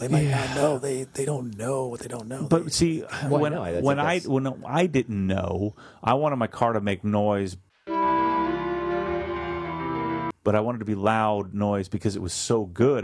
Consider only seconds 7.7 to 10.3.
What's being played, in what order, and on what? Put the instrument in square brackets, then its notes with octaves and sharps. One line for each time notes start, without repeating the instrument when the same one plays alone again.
[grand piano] G3 [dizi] E4
[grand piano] C2
A#3
C2
[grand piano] E3 [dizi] F4
[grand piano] E3
G3
G3
[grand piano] E2 [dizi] F4
[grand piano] E2 [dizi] F4
[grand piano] E2
[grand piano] E2 [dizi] F4
[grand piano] E3 [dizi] E4
[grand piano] C3
A#3
E3